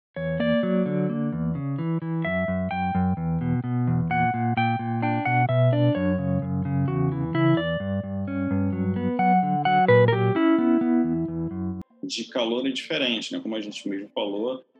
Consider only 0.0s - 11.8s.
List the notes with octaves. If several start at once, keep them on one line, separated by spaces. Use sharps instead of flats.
E2 C#5
A#3 D5
F#3
D3
A#3
E2
C#3
E3
E3
F#2 E5
F#2
F#2 G5
F#2
E2
B2
B2
E2
A#2 F#5
A#2
A#2 G5
A#2
D4 G5
B2 F#5
B2 E5
D4 D5
F#2 C#5
C#3
F#2
C#3
E2 F#4
E3
C#3 E4
E2 D5
G2
G2
C#4
G2
F#3
B3
F#3 F#5
D3
F#3 F#5
A#2 B4
A#4
F#3 G4
C#4 E4
B3
B3
E2
E2
F#2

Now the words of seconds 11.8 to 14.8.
de calor é diferente, né? Como a gente mesmo falou,